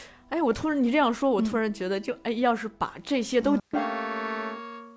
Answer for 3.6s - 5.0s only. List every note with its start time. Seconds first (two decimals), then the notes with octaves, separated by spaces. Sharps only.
3.73 A3 A#3 C#4 D4 G4 C#5 F5